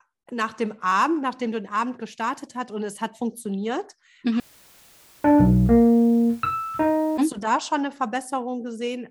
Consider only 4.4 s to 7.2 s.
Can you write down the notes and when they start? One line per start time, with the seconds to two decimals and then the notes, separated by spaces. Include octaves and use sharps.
5.24 D4
5.39 B1
5.69 A#3
6.43 E6
6.79 D#4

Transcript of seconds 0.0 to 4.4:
nach dem Abend, nachdem du den Abend gestartet hast und es hat funktioniert, mhm.